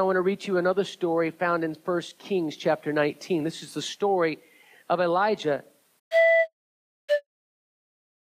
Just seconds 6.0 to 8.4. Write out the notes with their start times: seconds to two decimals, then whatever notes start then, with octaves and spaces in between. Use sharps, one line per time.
6.12 E5
7.09 D5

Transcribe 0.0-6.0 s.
I want to read you another story found in 1 Kings chapter 19. This is the story of Elijah,